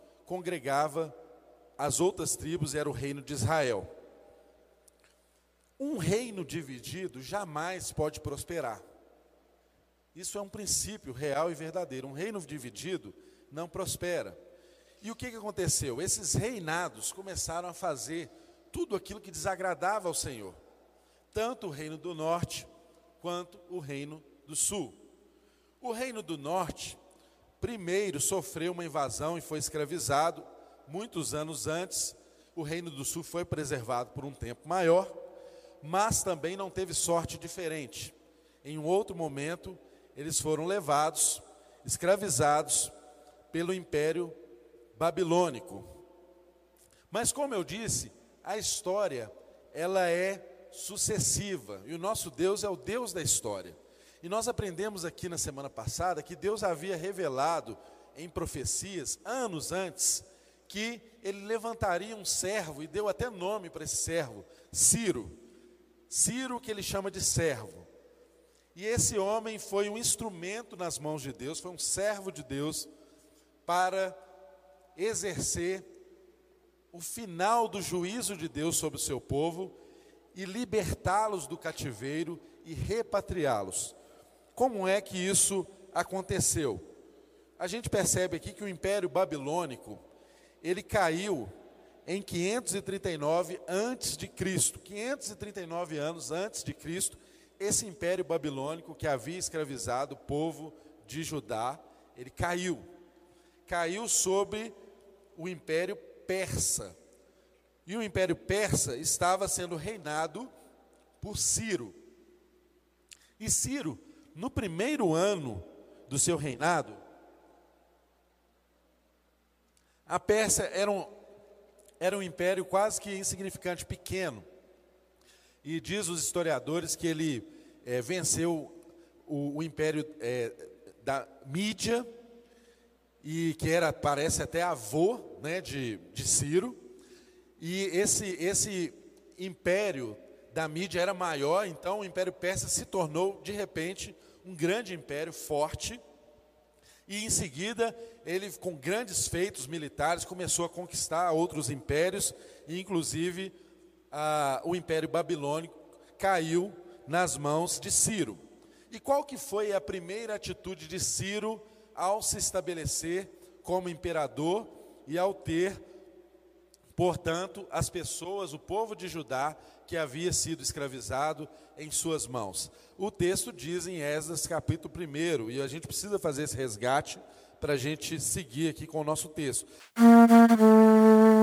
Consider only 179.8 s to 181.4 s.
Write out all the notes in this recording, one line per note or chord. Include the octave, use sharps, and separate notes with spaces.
A#3
A#3
A#3
A3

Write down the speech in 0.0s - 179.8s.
congregava as outras tribos, era o reino de Israel. Um reino dividido jamais pode prosperar. Isso é um princípio real e verdadeiro. Um reino dividido não prospera. E o que, que aconteceu? Esses reinados começaram a fazer tudo aquilo que desagradava ao Senhor, tanto o reino do norte quanto o reino do sul. O reino do norte, primeiro, sofreu uma invasão e foi escravizado. Muitos anos antes, o reino do sul foi preservado por um tempo maior mas também não teve sorte diferente. Em um outro momento, eles foram levados, escravizados pelo Império Babilônico. Mas como eu disse, a história ela é sucessiva e o nosso Deus é o Deus da história. E nós aprendemos aqui na semana passada que Deus havia revelado em profecias anos antes que ele levantaria um servo e deu até nome para esse servo, Ciro. Ciro, que ele chama de servo. E esse homem foi um instrumento nas mãos de Deus, foi um servo de Deus para exercer o final do juízo de Deus sobre o seu povo e libertá-los do cativeiro e repatriá-los. Como é que isso aconteceu? A gente percebe aqui que o Império Babilônico, ele caiu em 539 antes de Cristo. 539 anos antes de Cristo, esse Império Babilônico que havia escravizado o povo de Judá, ele caiu. Caiu sobre o Império Persa. E o Império Persa estava sendo reinado por Ciro. E Ciro, no primeiro ano do seu reinado, a Pérsia era um, era um império quase que insignificante, pequeno. E diz os historiadores que ele é, venceu o, o império é, da Mídia, e que era, parece até avô né, de, de Ciro. E esse, esse império da mídia era maior, então o Império Persa se tornou, de repente, um grande império forte. E em seguida, ele, com grandes feitos militares, começou a conquistar outros impérios, e inclusive a, o Império Babilônico caiu nas mãos de Ciro. E qual que foi a primeira atitude de Ciro ao se estabelecer como imperador e ao ter portanto, as pessoas, o povo de Judá, que havia sido escravizado em suas mãos. O texto diz em Esdras capítulo 1, e a gente precisa fazer esse resgate para a gente seguir aqui com o nosso texto.